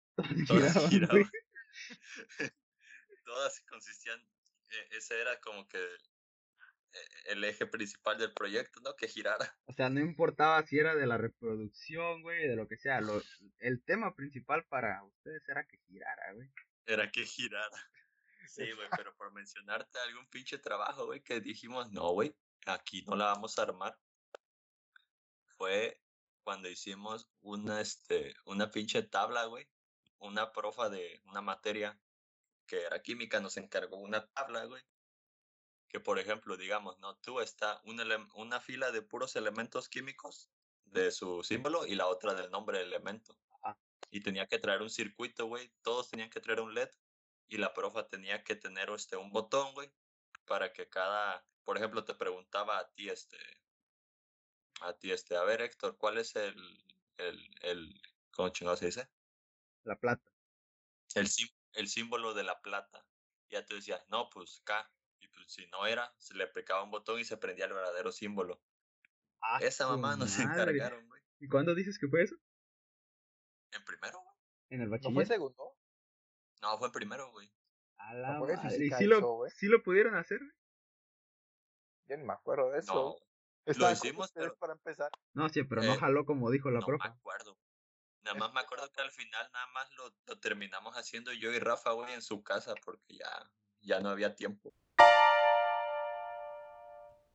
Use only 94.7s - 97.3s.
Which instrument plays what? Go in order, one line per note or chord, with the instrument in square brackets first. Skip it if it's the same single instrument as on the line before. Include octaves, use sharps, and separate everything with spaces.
[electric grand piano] D5 F5 A5 A#5 D6 A#6